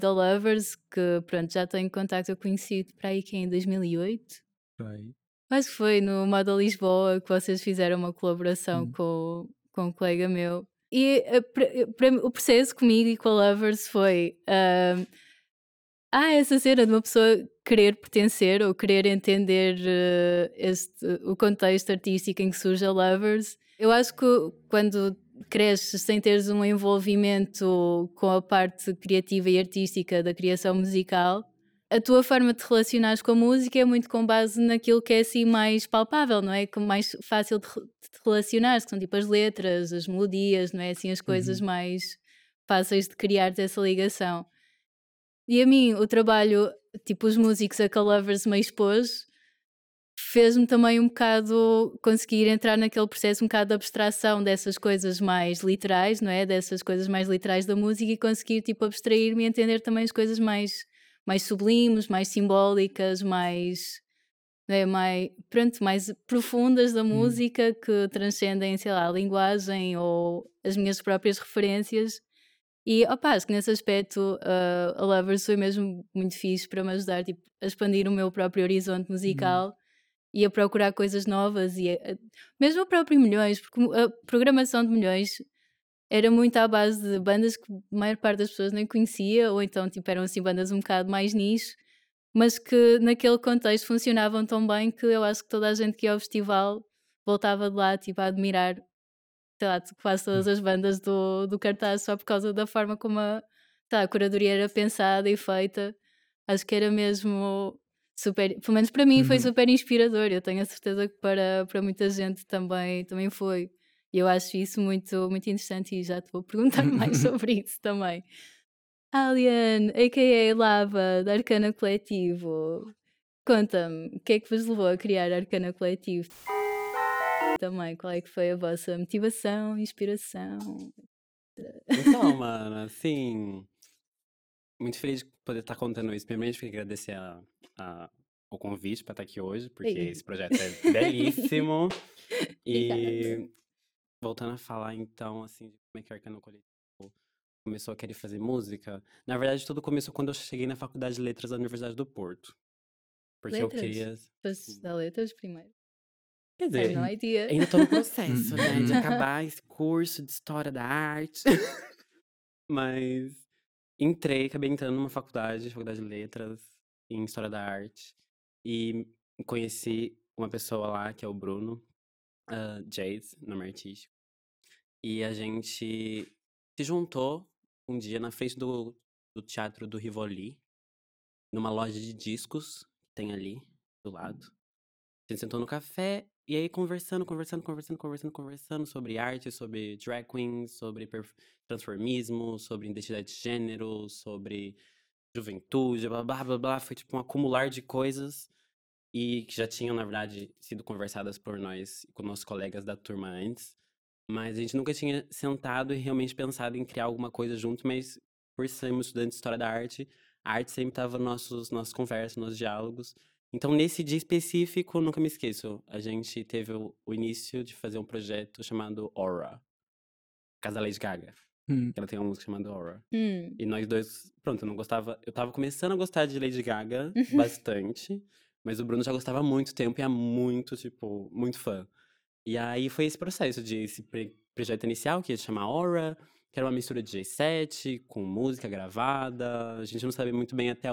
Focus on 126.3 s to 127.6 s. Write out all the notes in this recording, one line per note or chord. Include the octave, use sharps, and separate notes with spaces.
G#4 G5 B5 C7
B4 G5 A5 C6 E6 A#6
E5 F#5 A5
D#4 F4 A#4 F#5 A#5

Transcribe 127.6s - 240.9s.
também? Qual é que foi a vossa motivação, inspiração? Então, mano, assim... Muito feliz de poder estar contando isso. Primeiramente, queria agradecer a, a, o convite para estar aqui hoje, porque Ei. esse projeto é belíssimo. e Voltando a falar, então, assim, de como é que o Arcano Coletivo começou a querer fazer música. Na verdade, tudo começou quando eu cheguei na Faculdade de Letras da Universidade do Porto. Porque letras? eu queria. Estudar letras primeiro? Quer dizer, não ainda estou no processo, né? De acabar esse curso de História da Arte. Mas entrei, acabei entrando numa faculdade, Faculdade de Letras, em História da Arte. E conheci uma pessoa lá, que é o Bruno, uh, Jade, nome artístico. E a gente se juntou um dia na frente do, do Teatro do Rivoli, numa loja de discos tem ali do lado. A gente sentou no café e aí conversando, conversando, conversando, conversando, conversando sobre arte, sobre drag queens, sobre transformismo, sobre identidade de gênero, sobre juventude, blá blá blá blá. Foi tipo um acumular de coisas e que já tinham, na verdade, sido conversadas por nós e com nossos colegas da turma antes. Mas a gente nunca tinha sentado e realmente pensado em criar alguma coisa junto, mas por sermos estudantes de História da Arte, a arte sempre estava nos nossos, nossas conversas, nos diálogos. Então, nesse dia específico, nunca me esqueço, a gente teve o, o início de fazer um projeto chamado Aura, Casa Lady Gaga. Hum. Que ela tem uma música chamada Aura. Hum. E nós dois, pronto, eu não gostava. Eu tava começando a gostar de Lady Gaga bastante. Mas o Bruno já gostava há muito tempo e é muito, tipo, muito fã. E aí foi esse processo de esse pre- projeto inicial, que ia se chamar Aura, que era uma mistura de J7 com música gravada. A gente não sabia muito bem até